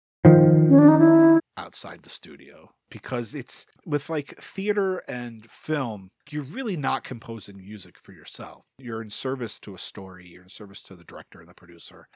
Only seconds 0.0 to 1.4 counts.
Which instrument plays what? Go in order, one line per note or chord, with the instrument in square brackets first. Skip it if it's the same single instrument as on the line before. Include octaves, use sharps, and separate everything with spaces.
[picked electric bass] D#3 F3
[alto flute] C#4
D4
D#4
E4